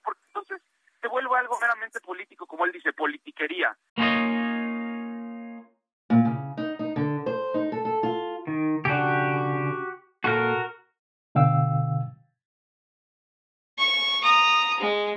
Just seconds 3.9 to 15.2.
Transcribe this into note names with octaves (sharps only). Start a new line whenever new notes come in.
A#3 C#4 D#4 F4 C#5 D#5
A#2
C#3
D#4
D#4
D3
C5
D#4
A4
A4
F4
D#3
C#3 D4 F#4 G4
A#2 F4 F#4 A4 A#4
B2 D3 F5 G5 E6
C#6
A#5 D#6
G#3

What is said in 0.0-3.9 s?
Porque entonces se vuelve algo meramente político, como él dice, politiquería.